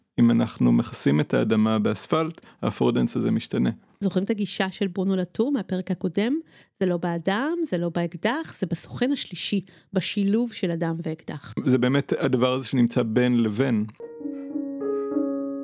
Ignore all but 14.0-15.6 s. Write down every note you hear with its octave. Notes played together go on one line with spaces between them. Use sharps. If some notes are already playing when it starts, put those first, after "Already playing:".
Already playing: A#4
C#4
C#4
G#4
C#4